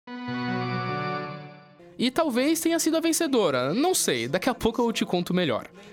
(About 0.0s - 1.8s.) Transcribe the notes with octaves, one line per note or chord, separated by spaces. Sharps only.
B3
B2
C#6
F#3
D6
F#3
D3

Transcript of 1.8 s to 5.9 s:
E talvez tenha sido a vencedora, não sei, daqui a pouco eu te conto melhor.